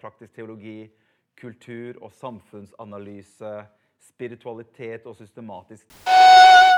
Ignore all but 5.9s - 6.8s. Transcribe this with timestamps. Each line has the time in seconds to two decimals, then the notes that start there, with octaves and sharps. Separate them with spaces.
6.10 F#5